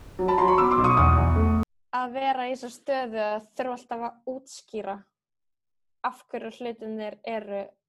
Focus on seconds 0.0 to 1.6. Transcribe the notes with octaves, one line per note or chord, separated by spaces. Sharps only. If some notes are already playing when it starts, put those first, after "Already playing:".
F#3
A5 B5
F#3 A#5 C6
B5 C#6
B3 D6 E6
C6 D6
B1
C#6 D#6
E2 C#6 D#6
E2
A3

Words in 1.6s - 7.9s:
að vera í þessu stöðu að þurfa alltaf að útskýra af hverju hlutinir eru